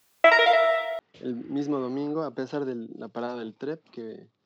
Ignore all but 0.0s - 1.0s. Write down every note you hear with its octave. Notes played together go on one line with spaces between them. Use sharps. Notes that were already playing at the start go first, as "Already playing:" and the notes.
E5
A#5
A#4
F5
E5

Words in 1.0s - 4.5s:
el mismo domingo, a pesar de la parada del TREP, que,